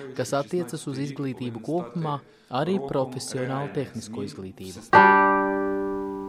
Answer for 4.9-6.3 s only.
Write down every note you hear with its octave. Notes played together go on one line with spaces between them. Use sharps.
G3 D4 G4